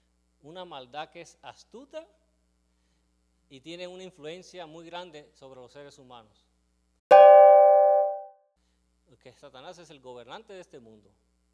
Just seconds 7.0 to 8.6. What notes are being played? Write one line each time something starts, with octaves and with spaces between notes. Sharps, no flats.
C5 D5 G5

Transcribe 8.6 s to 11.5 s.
Porque Satanás es el gobernante de este mundo.